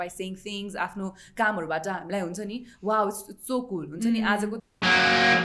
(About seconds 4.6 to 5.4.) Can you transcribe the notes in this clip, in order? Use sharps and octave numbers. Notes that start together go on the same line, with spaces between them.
F#3 A#3